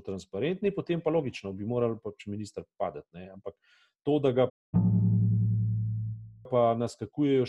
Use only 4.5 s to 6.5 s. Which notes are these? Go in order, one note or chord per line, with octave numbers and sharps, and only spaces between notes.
A1 A2 F3 F#3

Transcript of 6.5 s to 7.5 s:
pa naskakujejo,